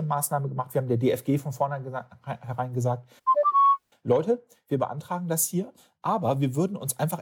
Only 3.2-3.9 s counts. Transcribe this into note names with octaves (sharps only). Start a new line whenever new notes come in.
C6
D5
D6
C#6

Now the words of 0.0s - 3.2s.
Maßnahme gemacht. Wir haben der DFG von vornherein gesagt,